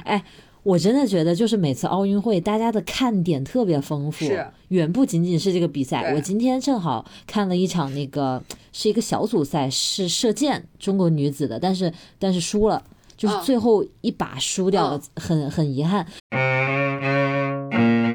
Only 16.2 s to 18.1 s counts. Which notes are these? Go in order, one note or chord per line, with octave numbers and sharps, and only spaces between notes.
C3
C#3
C#3
A#2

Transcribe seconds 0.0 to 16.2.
哎。我真的觉得，就是每次奥运会，大家的看点特别丰富，远不仅仅是这个比赛。我今天正好看了一场，那个是一个小组赛，是射箭，中国女子的，但是但是输了，就是最后一把输掉了，很很遗憾。